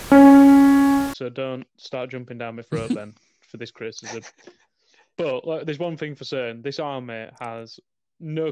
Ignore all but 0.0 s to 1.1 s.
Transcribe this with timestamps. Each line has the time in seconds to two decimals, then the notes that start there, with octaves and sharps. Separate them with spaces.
0.12 C#4